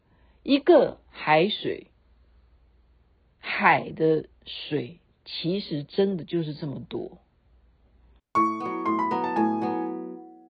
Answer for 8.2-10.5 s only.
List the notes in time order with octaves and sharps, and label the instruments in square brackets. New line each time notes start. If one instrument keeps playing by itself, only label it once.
[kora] A2 [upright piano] C#6
[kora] B3
F#3
[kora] A2 [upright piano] C6
[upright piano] B5
[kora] F#3 B3 [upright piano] A#5
[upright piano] A5
[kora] A2 [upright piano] G#5
[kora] F#3 B3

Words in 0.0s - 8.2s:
一个海水，海的水其实真的就是这么多。